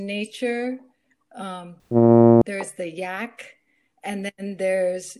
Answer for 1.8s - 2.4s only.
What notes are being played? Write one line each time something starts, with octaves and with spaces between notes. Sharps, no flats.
A#2